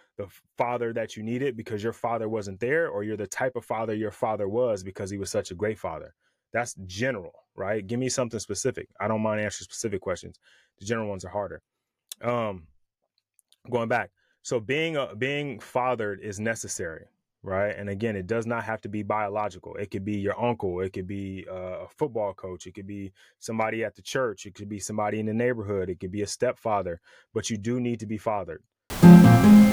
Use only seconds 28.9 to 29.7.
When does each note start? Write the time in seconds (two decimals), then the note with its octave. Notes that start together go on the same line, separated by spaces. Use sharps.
29.03 F3 G#3 C4
29.24 A#2 C4
29.44 G#3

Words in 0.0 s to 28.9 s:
the father that you needed because your father wasn't there or you're the type of father your father was because he was such a great father that's general, right? Give me something specific. I don't mind answering specific questions. The general ones are harder. Um, going back, so being a, being fathered is necessary, right? And again, it does not have to be biological. It could be your uncle. It could be a football coach. It could be somebody at the church. It could be somebody in the neighborhood. It could be a stepfather. But you do need to be fathered,